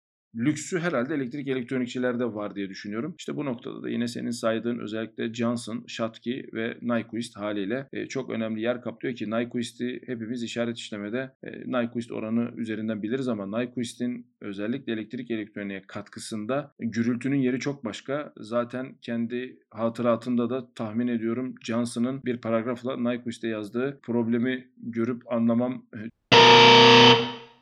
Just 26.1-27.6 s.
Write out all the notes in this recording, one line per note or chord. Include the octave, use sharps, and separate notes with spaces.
B2 A#4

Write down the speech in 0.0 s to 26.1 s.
lüksü herhalde elektrik elektronikçilerde var diye düşünüyorum. İşte bu noktada da yine senin saydığın özellikle Johnson, Schottky ve Nyquist haliyle e, çok önemli yer kaplıyor ki Nyquist'i hepimiz işaret işlemede e, Nyquist oranı üzerinden biliriz ama Nyquist'in özellikle elektrik elektroniğe katkısında gürültünün yeri çok başka. Zaten kendi hatıratında da tahmin ediyorum Johnson'ın bir paragrafla Nyquist'e yazdığı problemi görüp anlamam e,